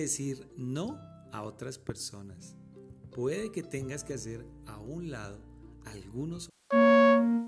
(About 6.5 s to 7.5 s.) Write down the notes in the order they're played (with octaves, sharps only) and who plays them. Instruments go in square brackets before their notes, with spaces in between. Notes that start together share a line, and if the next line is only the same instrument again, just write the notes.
[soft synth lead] A#3 [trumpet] C#5